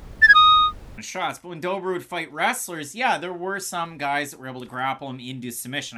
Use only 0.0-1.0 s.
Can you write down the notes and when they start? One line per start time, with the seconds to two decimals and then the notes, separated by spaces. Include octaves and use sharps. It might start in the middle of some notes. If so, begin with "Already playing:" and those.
0.22 A6
0.28 G#6
0.34 D#6